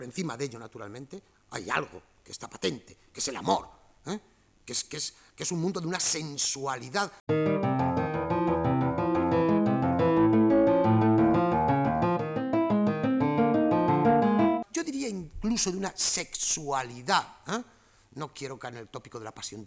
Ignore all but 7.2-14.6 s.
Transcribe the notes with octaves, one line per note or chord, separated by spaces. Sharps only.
D#3
G3
C3
F2
D#3
E2
F3
E2
C3
E2
F3
F2
E3
G#3
C3
F2
E3
A2
A3
C#4
F3
A2
A3
D#2
F3
D#2
C#3
D#2
F3
D#3
C4
E4
G#3
D#3
C4
D3
A#3
D#4
F3
D3
A#3
G#3
E4